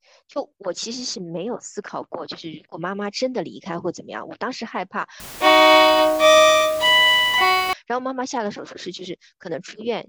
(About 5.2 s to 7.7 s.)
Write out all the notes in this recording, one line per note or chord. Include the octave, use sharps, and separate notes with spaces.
D#4 F#4
D#5 D6
B5
F#4